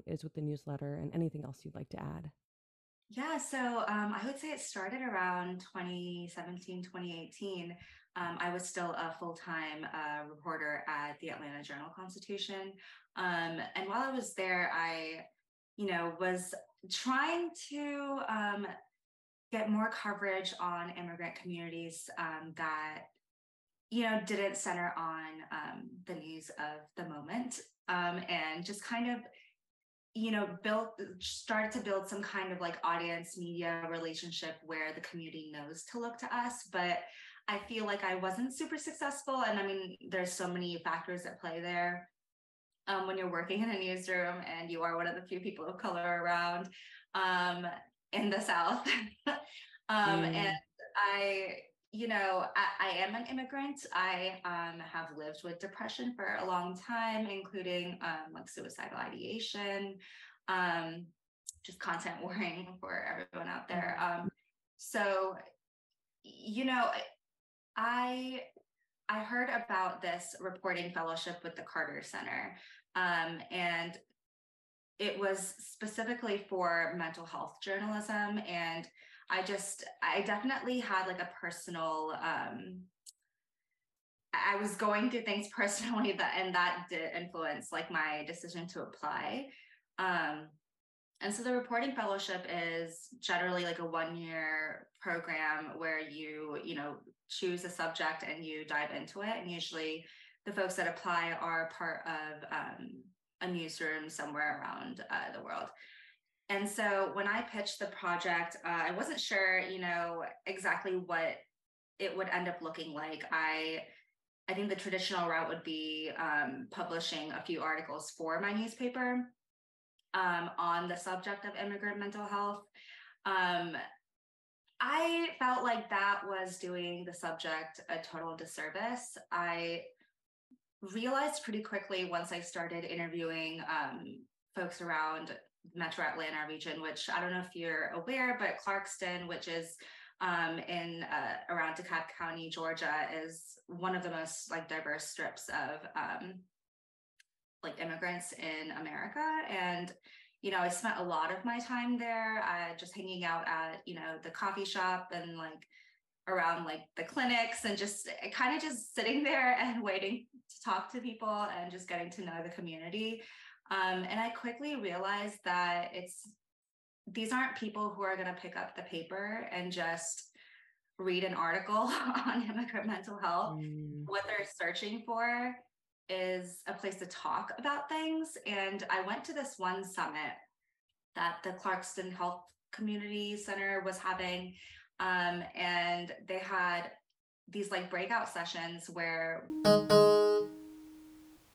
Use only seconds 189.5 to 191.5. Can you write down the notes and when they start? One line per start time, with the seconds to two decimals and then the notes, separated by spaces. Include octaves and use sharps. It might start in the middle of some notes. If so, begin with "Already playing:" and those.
Already playing: D#4
189.65 G#3
189.90 G#3